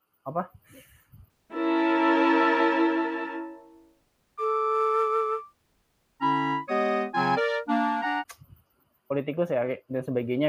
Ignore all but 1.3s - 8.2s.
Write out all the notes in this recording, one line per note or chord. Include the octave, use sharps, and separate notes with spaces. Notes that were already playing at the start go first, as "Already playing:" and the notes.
C#4 E4 A#4 A5
A4 D6
D3 C#4 E4 A#5 B5
G#3 B3 G4 C#5 D#5 D#6
C#3 F#3 C4 F4 G#5
A#4 D5
A#3 D4
D4 F#5 G#5 A#5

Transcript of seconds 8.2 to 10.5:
politikus ya dan sebagainya.